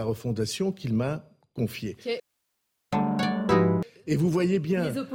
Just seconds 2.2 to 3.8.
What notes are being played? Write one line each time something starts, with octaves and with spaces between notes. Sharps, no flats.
D3 F#3 G3 A3
C#5 D5 F#5
G#2 F3 G#3 D#4 E4 F#4 G4 B4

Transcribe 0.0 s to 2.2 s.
refondation qu'il m'a confié.